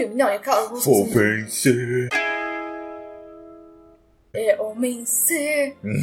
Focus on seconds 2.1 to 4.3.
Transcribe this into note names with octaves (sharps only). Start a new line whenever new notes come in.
E4 F#4 G#4 D#5